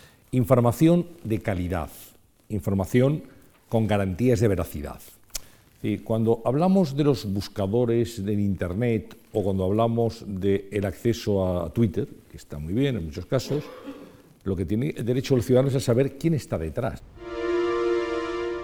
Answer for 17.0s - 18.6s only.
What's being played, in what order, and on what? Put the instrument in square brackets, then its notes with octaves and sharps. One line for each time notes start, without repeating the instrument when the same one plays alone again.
[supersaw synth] E4 F4 A#4 D5 F5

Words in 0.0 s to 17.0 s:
Información de calidad, información con garantías de veracidad. Cuando hablamos de los buscadores del Internet o cuando hablamos del acceso a Twitter, que está muy bien en muchos casos, lo que tiene derecho el ciudadano es a saber quién está detrás.